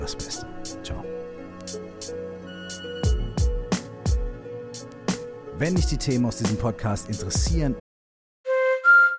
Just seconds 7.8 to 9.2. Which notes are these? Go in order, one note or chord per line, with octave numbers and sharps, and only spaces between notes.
C5
F6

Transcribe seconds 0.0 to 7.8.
das Beste. Ciao. Wenn dich die Themen aus diesem Podcast interessieren